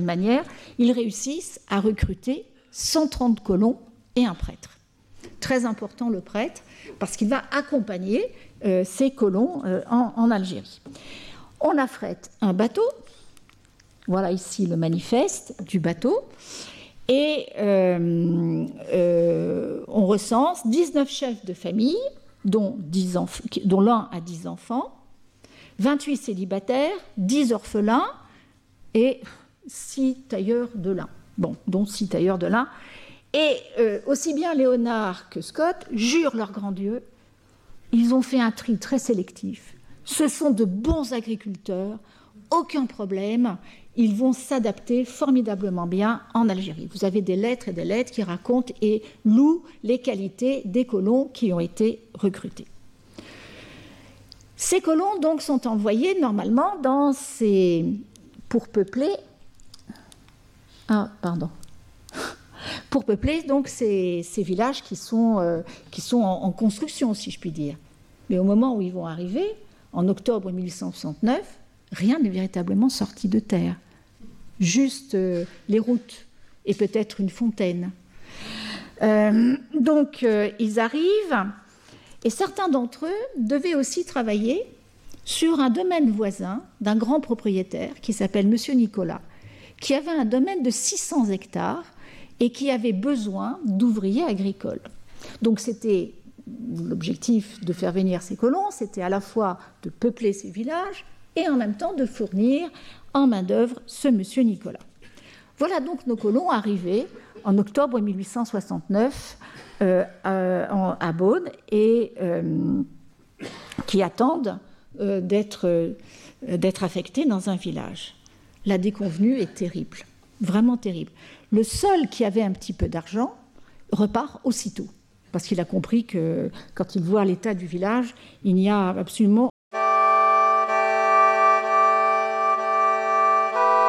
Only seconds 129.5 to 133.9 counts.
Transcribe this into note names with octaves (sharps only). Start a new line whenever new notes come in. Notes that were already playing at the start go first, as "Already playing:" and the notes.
A3 G4 D5
A3 G4 D5
A3 G4 D5
A3 G4 D5
A3 G4 B4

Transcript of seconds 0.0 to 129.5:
manière, ils réussissent à recruter 130 colons et un prêtre. Très important le prêtre, parce qu'il va accompagner euh, ces colons en, Algérie. On affrète un bateau voilà ici le manifeste du bateau. Et euh, euh, on recense 19 chefs de famille, dont, l'un a 10 enfants, 28 célibataires, 10 orphelins et 6 tailleurs de lin. Bon, dont 6 tailleurs de lin. Et euh, aussi bien Léonard que Scott jurent leur grand Dieu, ils ont fait un tri très sélectif. Ce sont de bons agriculteurs, aucun problème ils vont s'adapter formidablement bien en Algérie. Vous avez des lettres et des lettres qui racontent et louent les qualités des colons qui ont été recrutés. Ces colons donc sont envoyés normalement dans ces pour peupler ah pardon pour peupler donc ces, villages qui sont, euh, en, construction si je puis dire. Mais au moment où ils vont arriver, en octobre 1869, rien n'est véritablement sorti de terre juste euh, les routes et peut-être une fontaine. Euh, donc euh, ils arrivent et certains d'entre eux devaient aussi travailler sur un domaine voisin d'un grand propriétaire qui s'appelle Monsieur Nicolas, qui avait un domaine de 600 hectares et qui avait besoin d'ouvriers agricoles. Donc c'était l'objectif de faire venir ces colons, c'était à la fois de peupler ces villages et en même temps de fournir en main-d'œuvre ce monsieur Nicolas. Voilà donc nos colons arrivés en octobre 1869 euh, à, Beaune et euh, qui attendent euh, d'être affectés dans un village. La déconvenue est terrible, vraiment terrible. Le seul qui avait un petit peu d'argent repart aussitôt, parce qu'il a compris que quand il voit l'état du village, il n'y a absolument